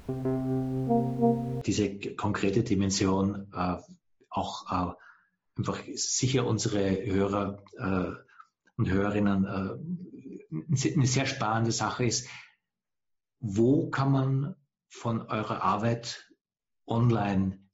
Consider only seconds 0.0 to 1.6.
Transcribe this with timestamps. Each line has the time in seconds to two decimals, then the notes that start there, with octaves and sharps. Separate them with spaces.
0.09 C3
0.24 C3
0.88 A#3
1.21 A#3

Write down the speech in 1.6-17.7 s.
diese konkrete Dimension äh, auch einfach sicher unsere Hörer und Hörerinnen eine sehr spannende Sache ist, wo kann man von eurer Arbeit online